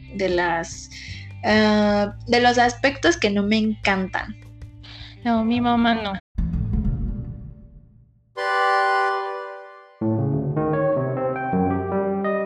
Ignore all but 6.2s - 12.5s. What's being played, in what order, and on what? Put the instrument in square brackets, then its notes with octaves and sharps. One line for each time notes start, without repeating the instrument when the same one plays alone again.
[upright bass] E3
A2
G#2
A#2
D3
[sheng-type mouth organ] G4 B4 D5 C6
[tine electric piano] A2
C#3
D2
D#3
C#5
C3
C4
G5
F#2
G4
G3
D#5